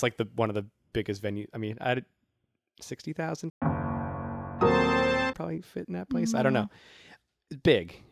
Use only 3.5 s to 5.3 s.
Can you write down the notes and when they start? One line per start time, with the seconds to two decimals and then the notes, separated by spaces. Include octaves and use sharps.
3.62 F#1 D#2
4.61 D#1 F#3 A#3 C4 C5 A5 D#6